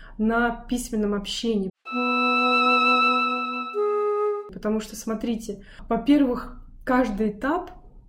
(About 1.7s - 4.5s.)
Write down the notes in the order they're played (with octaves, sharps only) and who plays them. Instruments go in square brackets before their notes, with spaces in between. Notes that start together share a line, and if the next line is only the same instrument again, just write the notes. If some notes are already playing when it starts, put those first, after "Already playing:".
[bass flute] B3 [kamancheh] E6
[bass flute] G#4